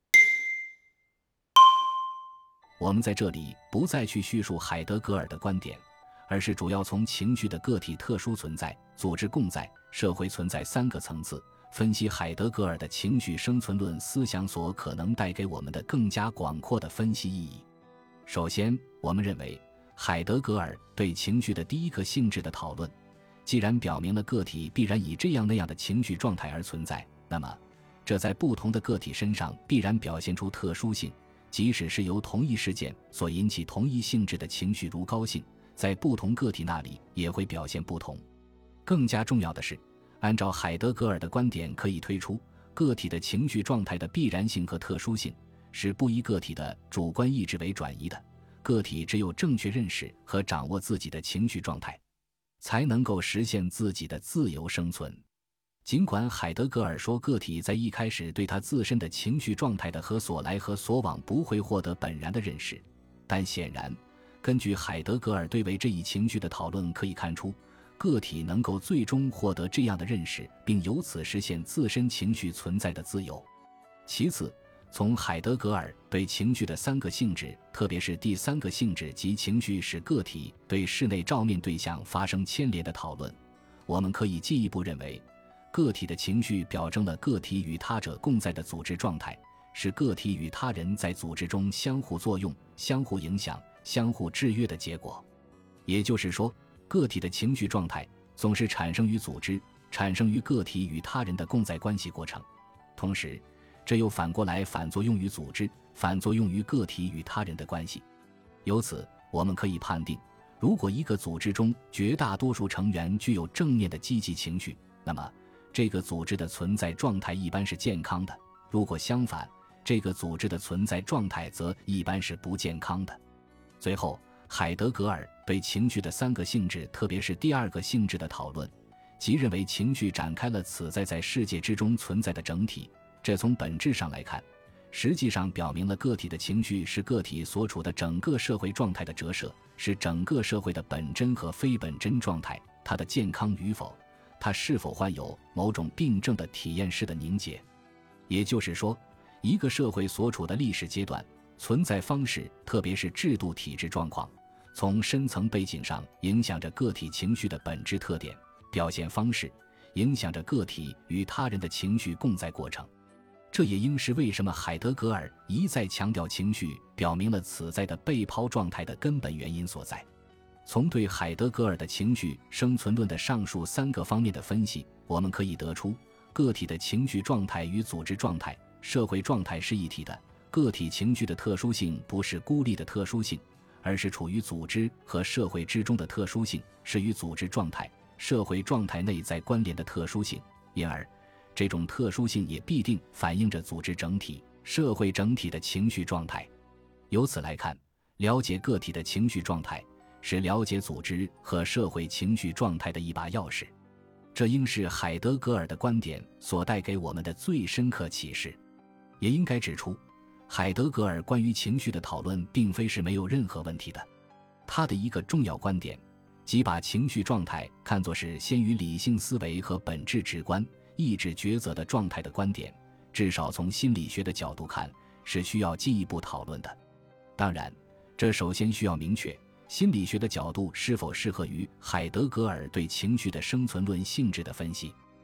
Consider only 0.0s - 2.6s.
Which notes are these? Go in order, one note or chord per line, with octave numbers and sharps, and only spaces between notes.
C7
C6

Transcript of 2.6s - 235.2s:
我们在这里不再去叙述海德格尔的观点，而是主要从情绪的个体特殊存在、组织共在、社会存在三个层次。分析海德格尔的情绪生存论思想所可能带给我们的更加广阔的分析意义。首先，我们认为海德格尔对情绪的第一个性质的讨论，既然表明了个体必然以这样那样的情绪状态而存在，那么这在不同的个体身上必然表现出特殊性，即使是由同一事件所引起同一性质的情绪，如高兴，在不同个体那里也会表现不同。更加重要的是。按照海德格尔的观点，可以推出个体的情绪状态的必然性和特殊性是不依个体的主观意志为转移的。个体只有正确认识和掌握自己的情绪状态，才能够实现自己的自由生存。尽管海德格尔说个体在一开始对他自身的情绪状态的和所来和所往不会获得本然的认识，但显然，根据海德格尔对为这一情绪的讨论可以看出。个体能够最终获得这样的认识，并由此实现自身情绪存在的自由。其次，从海德格尔对情绪的三个性质，特别是第三个性质及情绪使个体对室内照面对象发生牵连的讨论，我们可以进一步认为，个体的情绪表征了个体与他者共在的组织状态，是个体与他人在组织中相互作用、相互影响、相互制约的结果。也就是说。个体的情绪状态总是产生于组织，产生于个体与他人的共在关系过程，同时，这又反过来反作用于组织，反作用于个体与他人的关系。由此，我们可以判定，如果一个组织中绝大多数成员具有正面的积极情绪，那么这个组织的存在状态一般是健康的；如果相反，这个组织的存在状态则一般是不健康的。最后。海德格尔对情绪的三个性质，特别是第二个性质的讨论，即认为情绪展开了此在在世界之中存在的整体。这从本质上来看，实际上表明了个体的情绪是个体所处的整个社会状态的折射，是整个社会的本真和非本真状态。它的健康与否，它是否患有某种病症的体验式的凝结。也就是说，一个社会所处的历史阶段。存在方式，特别是制度体制状况，从深层背景上影响着个体情绪的本质特点、表现方式，影响着个体与他人的情绪共在过程。这也应是为什么海德格尔一再强调情绪表明了此在的被抛状态的根本原因所在。从对海德格尔的情绪生存论的上述三个方面的分析，我们可以得出，个体的情绪状态与组织状态、社会状态是一体的。个体情绪的特殊性不是孤立的特殊性，而是处于组织和社会之中的特殊性，是与组织状态、社会状态内在关联的特殊性。因而，这种特殊性也必定反映着组织整体、社会整体的情绪状态。由此来看，了解个体的情绪状态，是了解组织和社会情绪状态的一把钥匙。这应是海德格尔的观点所带给我们的最深刻启示。也应该指出。海德格尔关于情绪的讨论，并非是没有任何问题的。他的一个重要观点，即把情绪状态看作是先于理性思维和本质直观意志抉择的状态的观点，至少从心理学的角度看，是需要进一步讨论的。当然，这首先需要明确心理学的角度是否适合于海德格尔对情绪的生存论性质的分析。